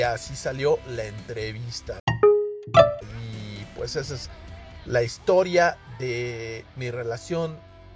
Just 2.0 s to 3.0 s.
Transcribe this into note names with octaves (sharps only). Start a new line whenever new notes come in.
A#5
G#4
D5 E5 D6